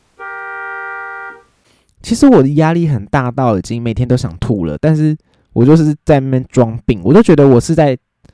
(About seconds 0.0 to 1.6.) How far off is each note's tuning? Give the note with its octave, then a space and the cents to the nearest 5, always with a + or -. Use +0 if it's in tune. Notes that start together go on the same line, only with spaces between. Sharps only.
G4 +0 A#4 +15